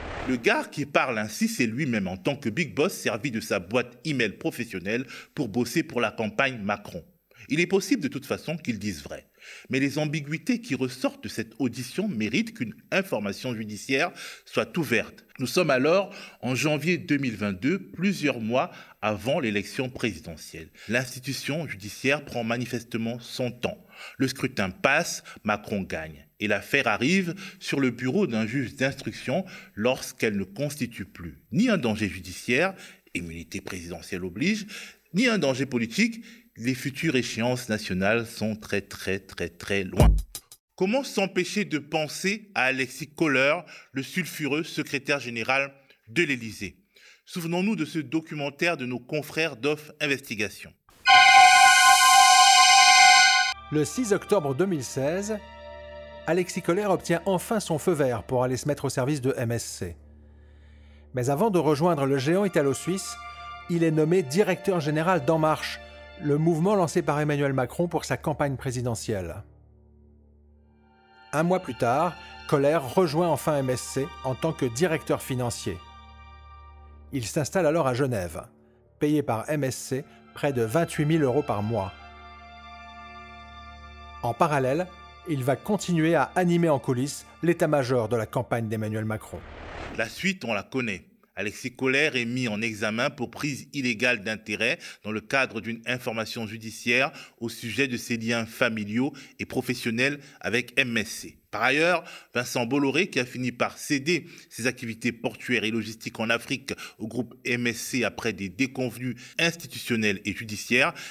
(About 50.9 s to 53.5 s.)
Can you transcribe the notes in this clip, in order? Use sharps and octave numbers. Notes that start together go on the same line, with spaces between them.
F#5 G5 C6 F#6 C7 D#7